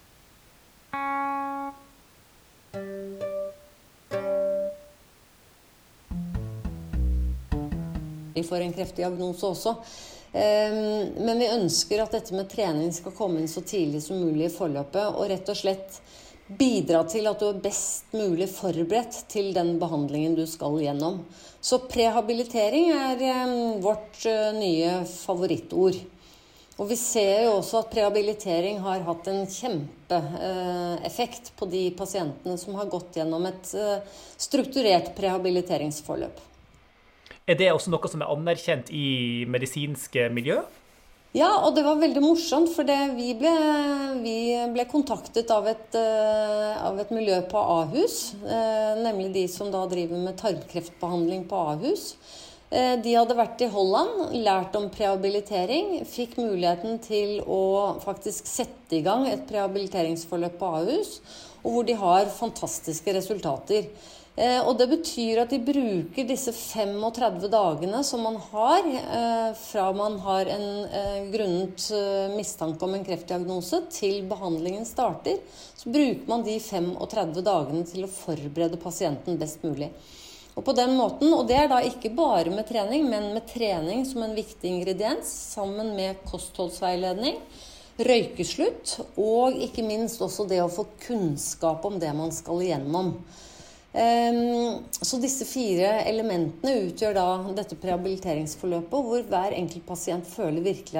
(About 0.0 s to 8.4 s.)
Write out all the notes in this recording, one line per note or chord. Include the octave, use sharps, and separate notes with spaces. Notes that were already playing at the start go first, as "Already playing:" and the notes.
C#4
G3
D5
G3 C#4
F3
A2
E2
B1
D3
E2
D#3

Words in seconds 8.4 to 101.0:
de får en kreftdiagnose også. Eh, men vi ønsker at dette med trening skal komme inn så tidlig som mulig i forløpet. Og rett og slett bidra til at du er best mulig forberedt til den behandlingen du skal gjennom. Så prehabilitering er eh, vårt nye favorittord. Og vi ser jo også at prehabilitering har hatt en kjempeeffekt på de pasientene som har gått gjennom et strukturert prehabiliteringsforløp. Er det også noe som er anerkjent i medisinske miljø? Ja, og det var veldig morsomt, for vi ble, vi, ble, kontaktet av et, uh, av et, miljø på Ahus. Nemlig de som da driver med tarmkreftbehandling på Ahus. Uh, de hadde vært i Holland, lært om prehabilitering. Fikk muligheten til å faktisk sette i gang et prehabiliteringsforløp på Ahus. Og hvor de har fantastiske resultater. Eh, og det betyr at de bruker disse 35 dagene som man har eh, fra man har en eh, grunnet mistanke om en kreftdiagnose til behandlingen starter. Så bruker man de 35 dagene til å forberede pasienten best mulig. Og på den måten, og det er da ikke bare med trening, men med trening som en viktig ingrediens, sammen med kostholdsveiledning, røykeslutt og ikke minst også det å få kunnskap om det man skal igjennom. Ehm, så disse fire elementene utgjør da dette prehabiliteringsforløpet, hvor hver enkelt pasient føler virkelig